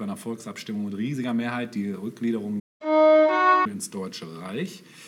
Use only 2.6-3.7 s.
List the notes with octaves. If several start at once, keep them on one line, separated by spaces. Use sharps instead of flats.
D#4
F#4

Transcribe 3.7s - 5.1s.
ins Deutsche Reich.